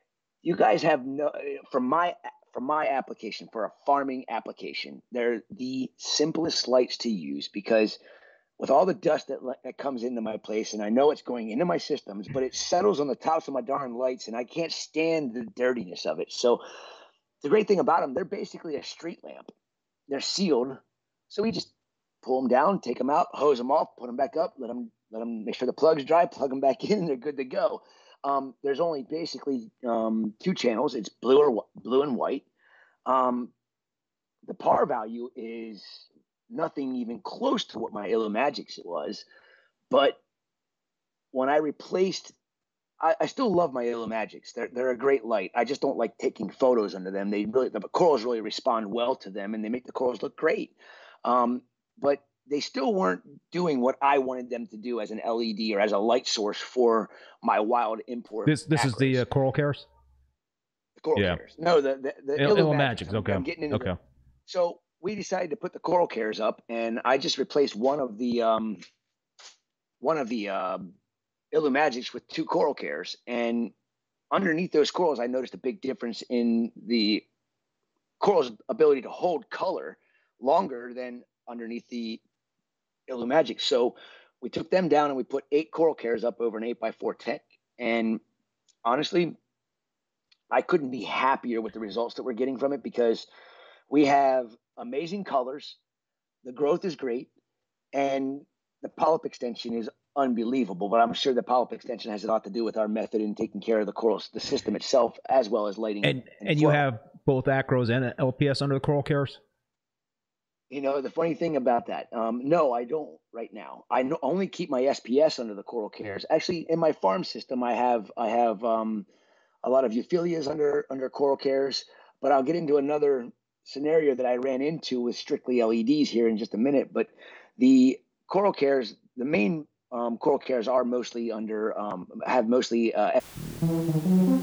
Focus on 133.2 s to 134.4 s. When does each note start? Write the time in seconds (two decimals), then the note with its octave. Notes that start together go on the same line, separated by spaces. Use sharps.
133.35 D#1
133.62 E3
133.88 D#3
134.05 F#3
134.27 C4